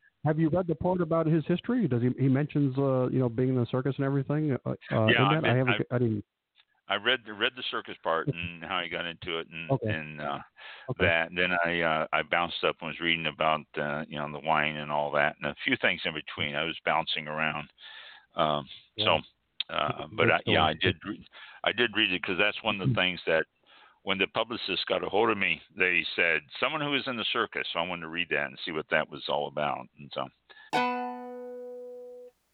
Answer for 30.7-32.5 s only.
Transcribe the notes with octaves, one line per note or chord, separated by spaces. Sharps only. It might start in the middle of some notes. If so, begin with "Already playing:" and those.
B3 B4 F#5 A5